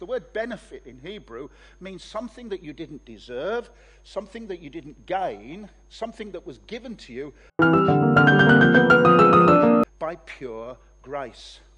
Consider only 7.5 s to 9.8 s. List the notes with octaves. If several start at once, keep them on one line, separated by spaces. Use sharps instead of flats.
E3 F6
G3 E6
D3
A#3
D3 F6
G6
G3
G6
A#3 F#6
F3 G6
B3 G6
B3 F6
F3 D#6
G#3 E6
F3 D#6
D4 E6
A#3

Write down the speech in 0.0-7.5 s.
The word benefit in Hebrew means something that you didn't deserve, something that you didn't gain, something that was given to you